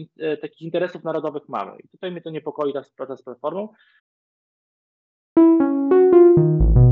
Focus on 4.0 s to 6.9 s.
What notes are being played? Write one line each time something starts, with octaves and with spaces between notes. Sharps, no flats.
E4
C#4
F#4
F4
D#3
A1
B2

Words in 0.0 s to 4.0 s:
e, takich interesów narodowych mamy. I tutaj mnie to niepokoi ta współpraca z Platformą,